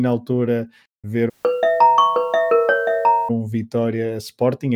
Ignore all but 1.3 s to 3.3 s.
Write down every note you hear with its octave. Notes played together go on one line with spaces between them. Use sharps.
B4
E5
A#5
C#6
B4
E5
A#4
C#5
E5
A#5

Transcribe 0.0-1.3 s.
na altura ver